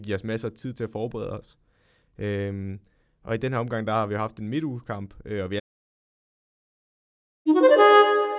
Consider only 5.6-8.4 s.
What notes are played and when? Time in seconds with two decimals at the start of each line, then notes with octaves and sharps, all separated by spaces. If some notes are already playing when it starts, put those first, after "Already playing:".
7.46 D#4
7.54 F#4
7.62 C5
7.70 D5
7.77 G#4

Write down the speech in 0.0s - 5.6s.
giver os masser af tid til at forberede os. Øh, og i den her omgang, der har vi haft en midtugekamp, øh, og vi er